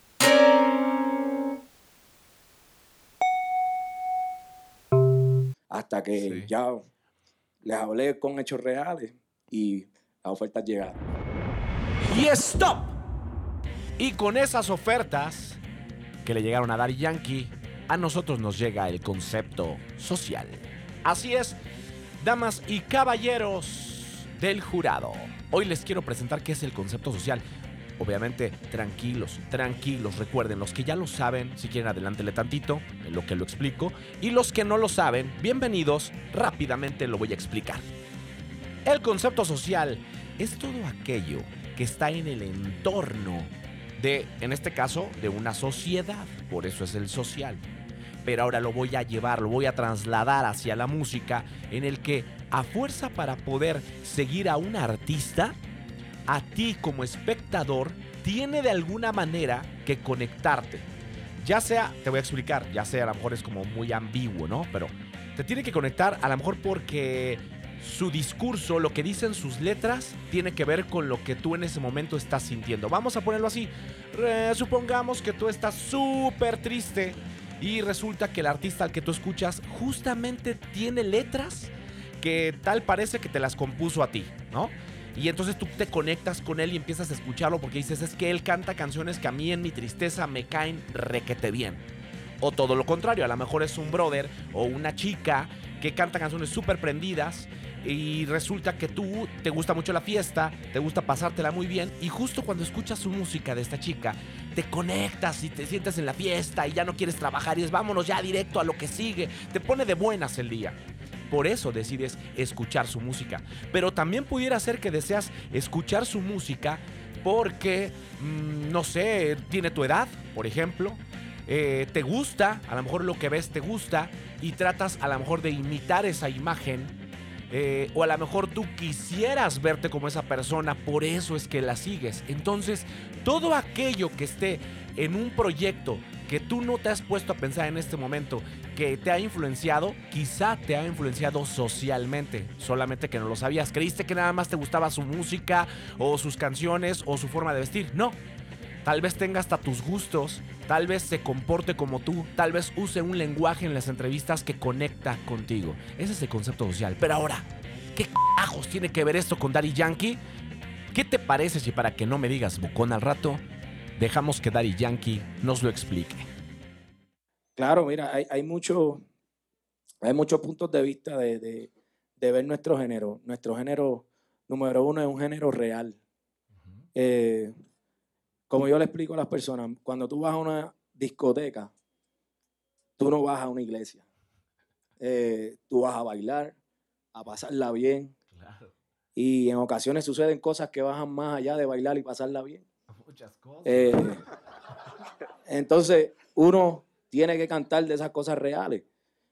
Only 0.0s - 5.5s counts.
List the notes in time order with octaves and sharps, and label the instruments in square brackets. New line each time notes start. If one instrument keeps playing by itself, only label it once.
[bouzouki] C4 C#4 A#4 D5
[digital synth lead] F#5
C3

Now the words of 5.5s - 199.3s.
Hasta que ya les hablé con hechos reales y las ofertas llegaron. Y stop. Y con esas ofertas que le llegaron a Daddy Yankee, a nosotros nos llega el concepto social. Así es, damas y caballeros del jurado. Hoy les quiero presentar qué es el concepto social. Obviamente, tranquilos, tranquilos. Recuerden, los que ya lo saben, si quieren adelántele tantito, en lo que lo explico. Y los que no lo saben, bienvenidos, rápidamente lo voy a explicar. El concepto social es todo aquello que está en el entorno de, en este caso, de una sociedad. Por eso es el social. Pero ahora lo voy a llevar, lo voy a trasladar hacia la música, en el que a fuerza para poder seguir a un artista, a ti como espectador, tiene de alguna manera que conectarte. Ya sea, te voy a explicar, ya sea a lo mejor es como muy ambiguo, ¿no? Pero te tiene que conectar a lo mejor porque su discurso, lo que dicen sus letras, tiene que ver con lo que tú en ese momento estás sintiendo. Vamos a ponerlo así. Supongamos que tú estás súper triste y resulta que el artista al que tú escuchas justamente tiene letras que tal parece que te las compuso a ti, ¿no? Y entonces tú te conectas con él y empiezas a escucharlo porque dices, es que él canta canciones que a mí en mi tristeza me caen requete bien. O todo lo contrario, a lo mejor es un brother o una chica que canta canciones súper prendidas y resulta que tú te gusta mucho la fiesta, te gusta pasártela muy bien y justo cuando escuchas su música de esta chica, te conectas y te sientes en la fiesta y ya no quieres trabajar y es vámonos ya directo a lo que sigue, te pone de buenas el día. Por eso decides escuchar su música. Pero también pudiera ser que deseas escuchar su música porque, mm, no sé, tiene tu edad, por ejemplo. Eh, te gusta, a lo mejor lo que ves te gusta y tratas a lo mejor de imitar esa imagen. eh, o a lo mejor tú quisieras verte como esa persona, por eso es que la sigues. Entonces, todo aquello que esté en un proyecto que tú no te has puesto a pensar en este momento, que te ha influenciado, quizá te ha influenciado socialmente, solamente que no lo sabías. Creíste que nada más te gustaba su música o sus canciones o su forma de vestir. No. Tal vez tenga hasta tus gustos, tal vez se comporte como tú, tal vez use un lenguaje en las entrevistas que conecta contigo. Ese es el concepto social. Pero ahora, ¿qué cajos tiene que ver esto con Daddy Yankee? ¿Qué te parece si para que no me digas bocón al rato, dejamos que Daddy Yankee nos lo explique? Claro, mira, hay, hay, mucho- hay muchos puntos de vista de, de- de ver nuestro género. Nuestro género, número uno, es un género real. Eh, como yo le explico a las personas, cuando tú vas a una discoteca, tú no vas a una iglesia. Eh, tú vas a bailar, a pasarla bien. Y en ocasiones suceden cosas que bajan más allá de bailar y pasarla bien. Muchas cosas. Eh, entonces, uno tiene que cantar de esas cosas reales.